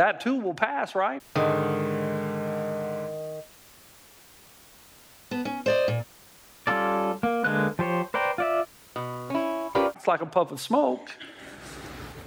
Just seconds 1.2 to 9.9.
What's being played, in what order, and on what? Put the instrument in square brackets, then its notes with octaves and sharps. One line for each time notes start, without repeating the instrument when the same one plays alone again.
[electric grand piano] G#2 D3 G#3 [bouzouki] D#3
[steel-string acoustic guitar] B3 A5
C#4
C5 D5 D#5
A#2
[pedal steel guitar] G3 C#4 F4 A4 D5
A#3
D3 G#3 A#3 B4 F#6
F3 G4 C5 C#5
B4 C5 D5 G5 A#5
F4 D5 E5
[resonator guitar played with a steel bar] B2
C#4 E4
C#4 F4 G4 A#4 B4 D5